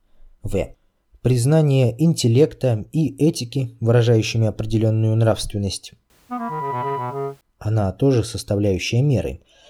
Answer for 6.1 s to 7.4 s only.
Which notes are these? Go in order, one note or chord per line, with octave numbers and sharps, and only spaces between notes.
B3
A#3 B5
D#3
C#3
B2
C#3
B2
C#3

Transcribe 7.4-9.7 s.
она тоже составляющая меры,